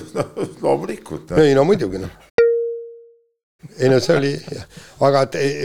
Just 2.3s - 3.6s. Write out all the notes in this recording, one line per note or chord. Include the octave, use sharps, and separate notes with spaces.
A#4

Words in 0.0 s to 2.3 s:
noh loomulikult no.. ei no muidugi noh,